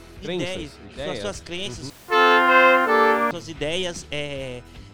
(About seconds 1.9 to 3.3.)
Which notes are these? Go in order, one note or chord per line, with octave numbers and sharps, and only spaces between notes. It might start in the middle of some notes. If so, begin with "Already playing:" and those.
C4 F4 A4
C5
A#3 D4 G4 A4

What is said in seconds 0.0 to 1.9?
Crenças, ideias, Suas, ideias. suas crenças, Uhum.